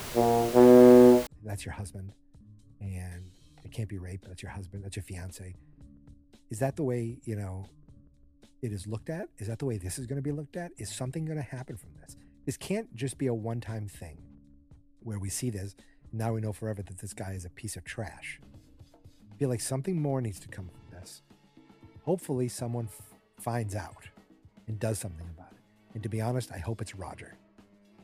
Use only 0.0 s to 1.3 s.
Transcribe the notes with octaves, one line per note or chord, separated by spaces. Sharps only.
A#2
B2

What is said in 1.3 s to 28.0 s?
that's your husband and it can't be rape, that's your husband, that's your fiance? Is that the way, you know, it is looked at? Is that the way this is going to be looked at? Is something going to happen from this? This can't just be a one time thing where we see this. Now we know forever that this guy is a piece of trash. I feel like something more needs to come from this. Hopefully, someone f- finds out and does something about it. And to be honest, I hope it's Roger.